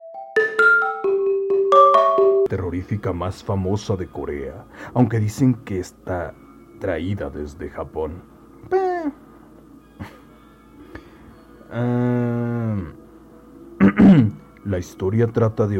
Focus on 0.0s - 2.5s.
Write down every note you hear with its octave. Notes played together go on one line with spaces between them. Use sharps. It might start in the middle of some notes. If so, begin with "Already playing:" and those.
Already playing: E5
G5
A4 A6
A4 F6
G5 E6
G4
G4
G4
C#5 D6
E5 C#6
G4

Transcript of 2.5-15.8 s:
terrorífica más famosa de Corea, aunque dicen que está traída desde Japón. Ah, La historia trata de